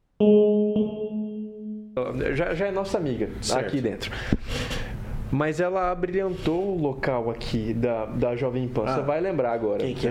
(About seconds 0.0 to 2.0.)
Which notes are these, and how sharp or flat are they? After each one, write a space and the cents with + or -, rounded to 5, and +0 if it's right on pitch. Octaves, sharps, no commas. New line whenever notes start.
G#3 +15
G#3 +45